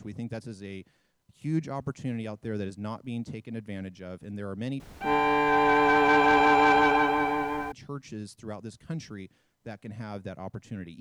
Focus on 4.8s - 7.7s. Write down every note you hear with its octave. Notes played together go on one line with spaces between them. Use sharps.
D3 G5